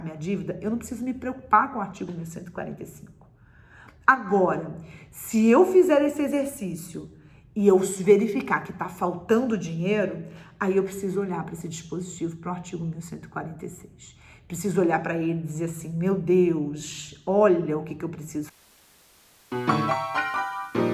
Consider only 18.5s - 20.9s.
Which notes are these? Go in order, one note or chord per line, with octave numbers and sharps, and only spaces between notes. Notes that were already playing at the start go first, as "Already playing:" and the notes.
B2
A2 D3 D#3 C#6 E6
E5 G5 A#5 C#6
G5 C6 F6 F#6 A#6 D7
G5 B5 D6
A#2 F3 G3 D#4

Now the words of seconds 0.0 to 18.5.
minha dívida, eu não preciso me preocupar com o artigo 1145. Agora, se eu fizer esse exercício e eu verificar que está faltando dinheiro, aí eu preciso olhar para esse dispositivo, para o artigo 1146. Preciso olhar para ele e dizer assim: meu Deus, olha o que, que eu preciso